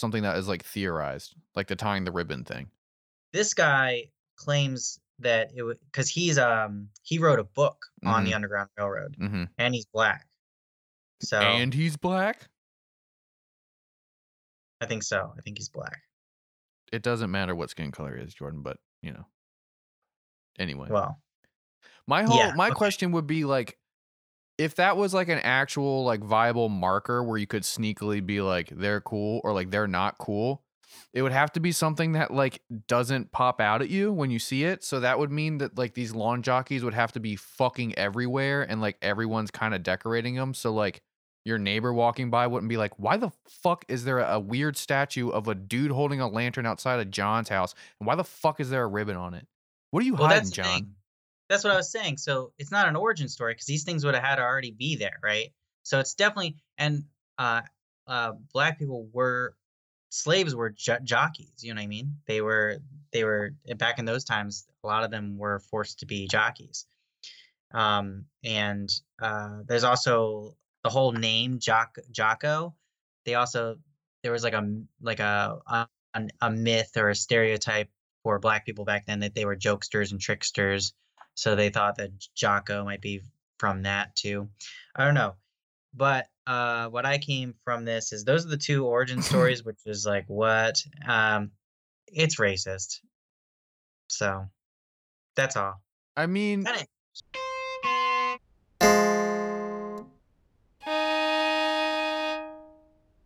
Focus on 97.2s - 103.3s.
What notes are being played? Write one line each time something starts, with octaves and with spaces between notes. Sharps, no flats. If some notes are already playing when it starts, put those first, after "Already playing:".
C5
B3 C6
F3 G#3
D#4 G#5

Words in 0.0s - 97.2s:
something that is like theorized? Like the tying the ribbon thing. This guy claims that it was because he's um he wrote a book on the Underground Railroad Mm-hmm. and he's black. So And he's black? I think so. I think he's black. It doesn't matter what skin color is, Jordan, but you know. Anyway. Well, My whole Yeah, my okay. question would be like if that was like an actual like viable marker where you could sneakily be like they're cool or like they're not cool, it would have to be something that like doesn't pop out at you when you see it. So that would mean that like these lawn jockeys would have to be fucking everywhere and like everyone's kind of decorating them. So like your neighbor walking by wouldn't be like, why the fuck is there a weird statue of a dude holding a lantern outside of John's house? And why the fuck is there a ribbon on it? What are you well, hiding, John? That's what I was saying. So it's not an origin story because these things would have had to already be there, right? So it's definitely and uh, uh, black people were slaves were jo- jockeys. You know what I mean? They were they were back in those times. A lot of them were forced to be jockeys. Um, and uh, there's also the whole name Jock Jocko. They also there was like a like a a, a myth or a stereotype for black people back then that they were jokesters and tricksters. So they thought that Jocko might be from that too. I don't know. But uh, what I came from this is those are the two origin stories, which is like what? Um, it's racist. So that's all. I mean,